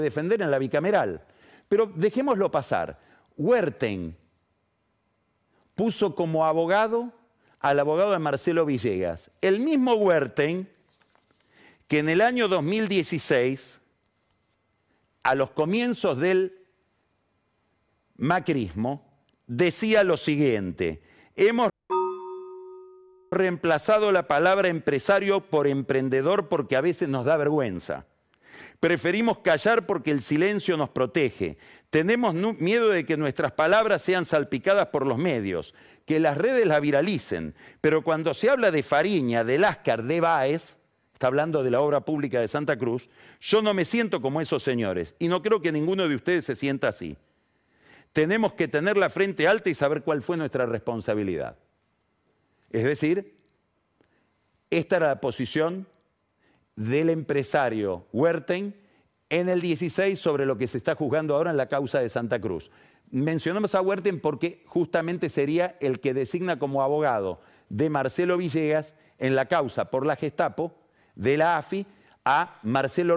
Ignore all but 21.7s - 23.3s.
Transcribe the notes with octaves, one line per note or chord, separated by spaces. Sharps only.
F#4 A#5 D#6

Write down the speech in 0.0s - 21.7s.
defender en la bicameral. Pero dejémoslo pasar. Huerten puso como abogado al abogado de Marcelo Villegas. El mismo Huerten que en el año 2016, a los comienzos del macrismo, decía lo siguiente, hemos